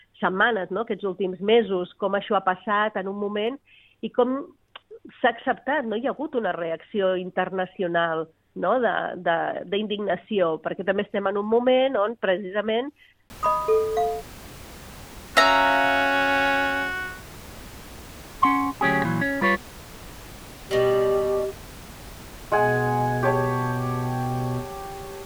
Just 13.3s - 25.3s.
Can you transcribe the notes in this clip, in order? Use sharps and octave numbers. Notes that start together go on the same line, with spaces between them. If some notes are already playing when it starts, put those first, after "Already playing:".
D#5 B5 D#6
A4
F5
C#4 F#4 E5 F5 A#5
C#4 F#5 C6
D2 F#3 C#4 G4 G#4
A#2 E3 F#3
C#4
G3 F4 B4 C#5
B2 G3 G4
B2 G#3 F#5 G#5
G4 C#5 A5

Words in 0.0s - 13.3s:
setmanes, no? aquests últims mesos, com això ha passat en un moment i com s'ha acceptat, no hi ha hagut una reacció internacional no? d'indignació, perquè també estem en un moment on precisament